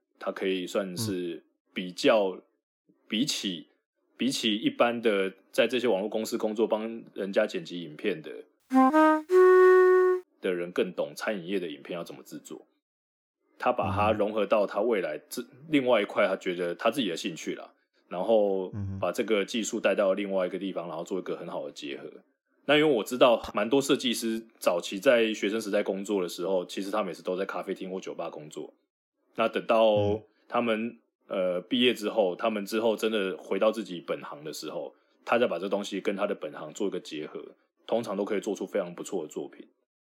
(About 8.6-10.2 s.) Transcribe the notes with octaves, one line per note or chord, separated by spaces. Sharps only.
C4
D#4
F#4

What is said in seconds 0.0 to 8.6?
他可以算是比较比起比起一般的在这些网络公司工作帮人家剪辑影片的